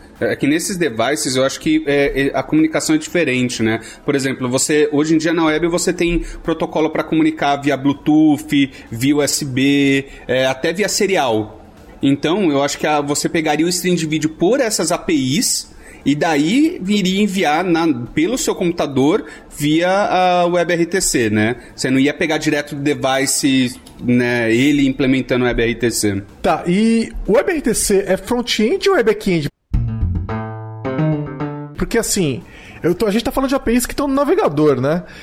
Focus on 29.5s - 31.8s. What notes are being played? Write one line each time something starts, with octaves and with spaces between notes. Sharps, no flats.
A#2
A2
F2
G2
A2
C3
D#3
D3
C3
D3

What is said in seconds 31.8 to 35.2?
Porque assim, tô, a gente tá falando de APIs que estão no navegador, né?